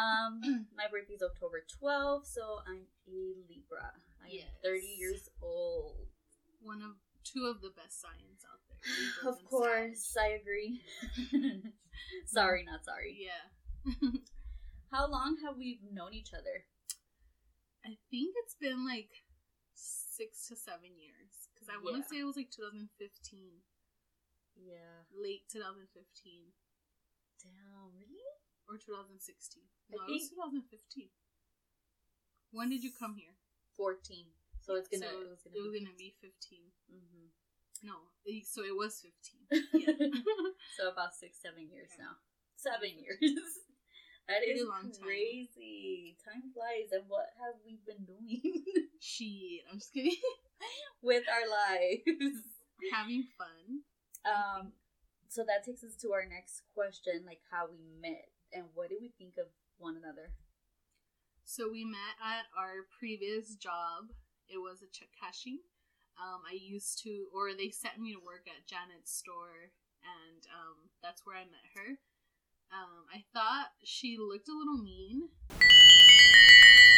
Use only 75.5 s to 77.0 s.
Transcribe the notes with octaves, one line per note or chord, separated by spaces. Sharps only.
B6
F#7
F#7
G7
F#7
C#7
B6
A#6
B6
A#6
B6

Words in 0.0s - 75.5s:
Um, my birthday is October 12th, so I'm a Libra. I yes. am 30 years old. One of two of the best signs out there. Libras of course, Sag. I agree. sorry, not sorry. Yeah. How long have we known each other? I think it's been like six to seven years because I want to say it was like 2015. Yeah, late 2015. Damn, really? Or 2016? No, it was 2015. When did you come here? 14. So it's gonna. So it was gonna, it was be, gonna be 15. Mm-hmm. No, so it was 15. Yeah. so about six, seven years yeah. now. Seven years. That is crazy. Time. time. flies, and what have we been doing? Shit, I'm just kidding. With our lives, having fun. Um, so that takes us to our next question, like how we met and what did we think of one another. So we met at our previous job. It was a check cashing. Um, I used to, or they sent me to work at Janet's store, and um, that's where I met her um, I thought she looked a little mean,